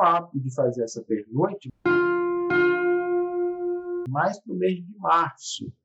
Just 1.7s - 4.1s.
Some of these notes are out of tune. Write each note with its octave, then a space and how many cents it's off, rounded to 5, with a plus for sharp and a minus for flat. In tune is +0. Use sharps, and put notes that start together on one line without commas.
F4 +5
F4 +25